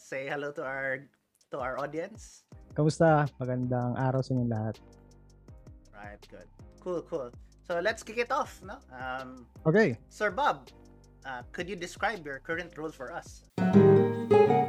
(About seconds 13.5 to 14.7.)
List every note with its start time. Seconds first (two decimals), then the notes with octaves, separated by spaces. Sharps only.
13.58 F#3 E5
13.73 A2 D#3 G3 G#3 E4
13.96 A#3
14.31 G#4 A4 C#5 G#5
14.46 C#3 A#3 A#4 F#5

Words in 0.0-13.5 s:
Say hello to our to our audience. Kamusta? Magandang araw sa inyong lahat. Right, good, cool, cool. So let's kick it off, no? Um, Okay. Sir Bob, uh, could you describe your current role for us?